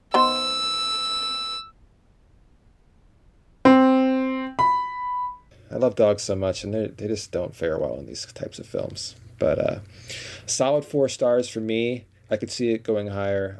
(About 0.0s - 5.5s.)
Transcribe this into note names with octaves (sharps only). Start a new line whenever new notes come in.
D#3 B3 C5 E6
C4
B5